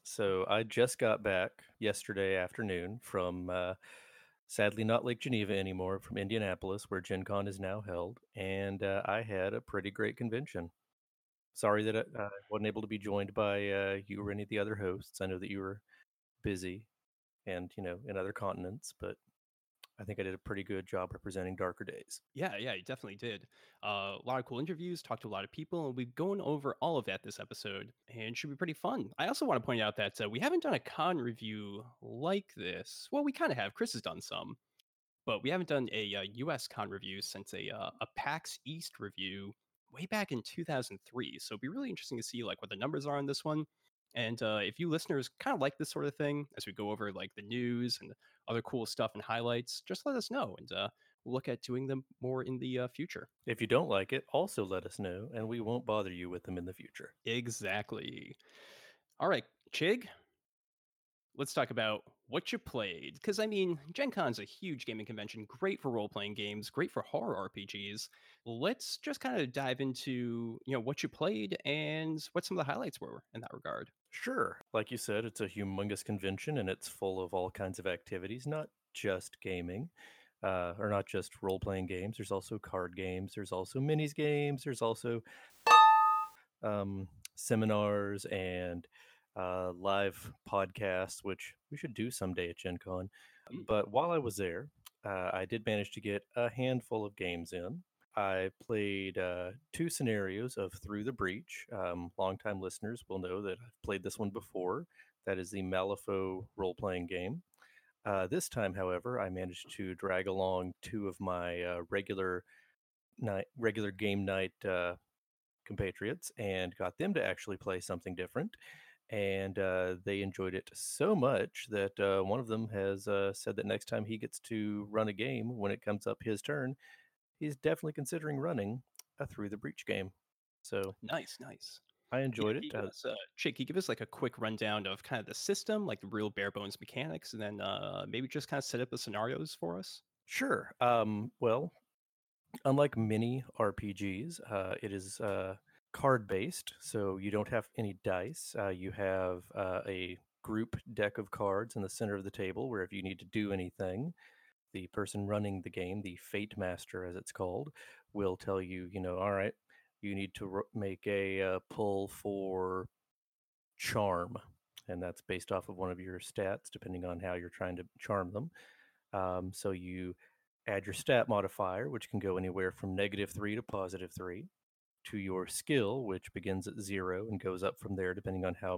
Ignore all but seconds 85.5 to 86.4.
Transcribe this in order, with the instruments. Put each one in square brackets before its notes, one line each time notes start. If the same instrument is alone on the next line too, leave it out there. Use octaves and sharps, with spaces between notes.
[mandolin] A5 D#6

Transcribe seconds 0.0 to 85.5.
So I just got back yesterday afternoon from, uh, sadly, not Lake Geneva anymore, from Indianapolis, where Gen Con is now held. And uh, I had a pretty great convention. Sorry that I uh, wasn't able to be joined by uh, you or any of the other hosts. I know that you were busy and, you know, in other continents, but I think I did a pretty good job representing Darker Days. Yeah, yeah, you definitely did. Uh, a lot of cool interviews, talked to a lot of people, and we've gone over all of that this episode, and should be pretty fun. I also want to point out that uh, we haven't done a con review like this. Well, we kind of have. Chris has done some, but we haven't done a uh, U.S. con review since a uh, a PAX East review way back in 2003. So it'd be really interesting to see like what the numbers are on this one. And uh, if you listeners kind of like this sort of thing, as we go over like the news and other cool stuff and highlights, just let us know, and uh, we'll look at doing them more in the uh, future. If you don't like it, also let us know, and we won't bother you with them in the future. Exactly. All right, Chig, let's talk about what you played. Because, I mean, Gen Con's a huge gaming convention, great for role playing games, great for horror RPGs. Let's just kind of dive into, you know, what you played and what some of the highlights were in that regard. Sure. Like you said, it's a humongous convention and it's full of all kinds of activities, not just gaming. Uh, or not just role playing games. There's also card games. There's also minis games. There's also